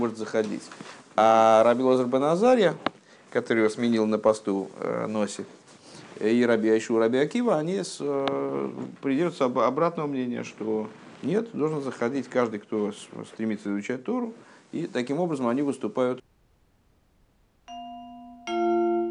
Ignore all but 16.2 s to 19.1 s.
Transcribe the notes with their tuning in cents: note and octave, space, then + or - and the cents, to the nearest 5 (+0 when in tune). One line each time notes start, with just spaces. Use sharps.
B3 +0 F5 +10
A3 +30 F4 -25 F5 +0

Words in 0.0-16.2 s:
может заходить. А Раби Лозер Беназария, который его сменил на посту э, Носи, и Раби Айшу, Раби Акива, они с, э, придерживаются об, обратного мнения, что нет, должен заходить каждый, кто стремится изучать Тору, и таким образом они выступают,